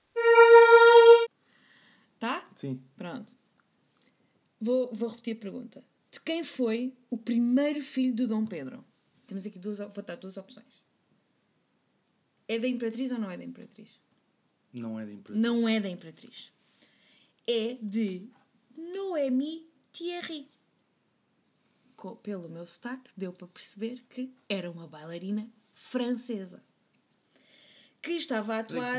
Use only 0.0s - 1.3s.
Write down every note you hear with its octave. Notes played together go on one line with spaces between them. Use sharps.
A#4